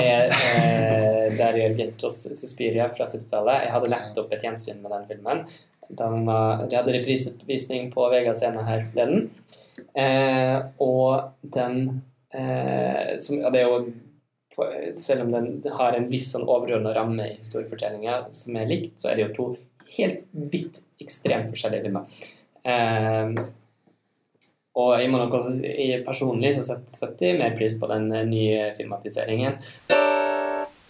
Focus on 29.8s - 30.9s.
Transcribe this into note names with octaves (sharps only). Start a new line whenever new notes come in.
D4 G4 A4 A#4 C#5 E5